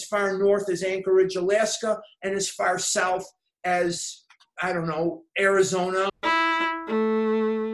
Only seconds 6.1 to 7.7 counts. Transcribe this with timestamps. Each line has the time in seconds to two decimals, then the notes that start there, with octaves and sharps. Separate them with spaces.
6.23 E4
6.87 A3